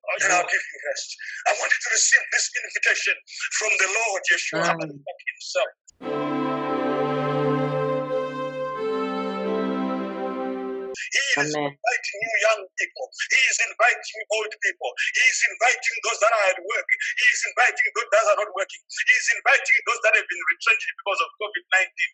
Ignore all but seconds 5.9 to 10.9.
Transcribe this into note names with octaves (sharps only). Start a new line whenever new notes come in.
D3 C4 E4
G4
C5
C5
G3 C4 A4
E4
G4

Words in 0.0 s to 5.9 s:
And I'll give you rest. I want you to receive this invitation from the Lord Yeshua. HaMashiach himself.